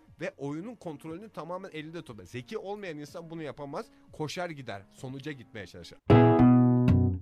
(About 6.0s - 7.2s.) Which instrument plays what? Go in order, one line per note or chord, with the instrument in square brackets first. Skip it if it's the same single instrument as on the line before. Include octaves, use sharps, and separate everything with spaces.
[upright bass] A#2 [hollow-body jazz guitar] B3 E4 G#4
[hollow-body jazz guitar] B2 [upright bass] E4
[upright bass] F#2